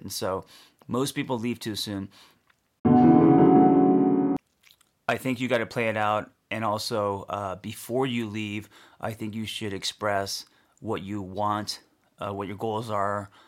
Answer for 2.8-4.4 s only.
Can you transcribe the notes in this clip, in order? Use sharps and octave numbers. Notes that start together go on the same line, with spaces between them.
B2 D3
C#3 E3
D3
C#3 E3
D3 F#3
F#3 A3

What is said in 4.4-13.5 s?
I think you got to play it out. And also, uh, before you leave, I think you should express what you want, uh, what your goals are,